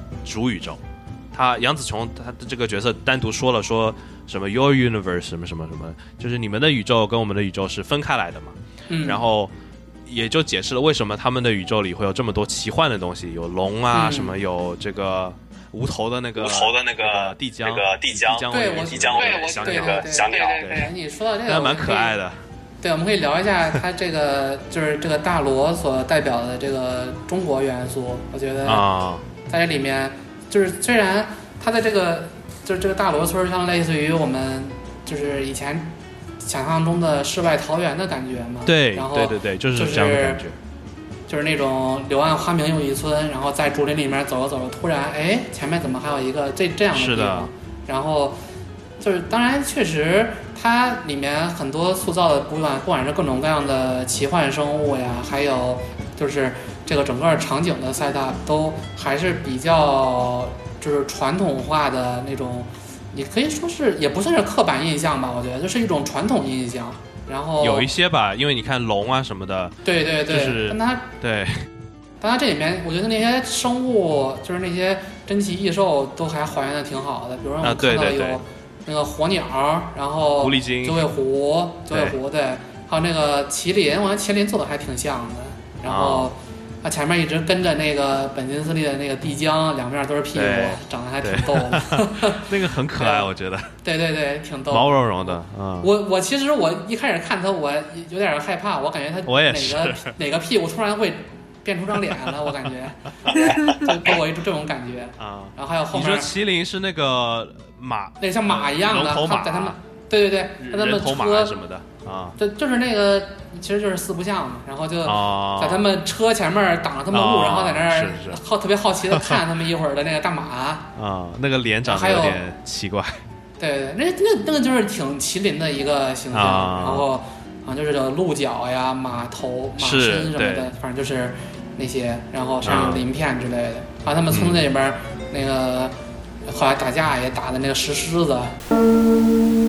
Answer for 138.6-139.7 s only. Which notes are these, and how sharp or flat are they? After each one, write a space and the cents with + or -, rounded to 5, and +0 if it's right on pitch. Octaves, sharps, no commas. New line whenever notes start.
A3 +45 D4 +0 A#4 -40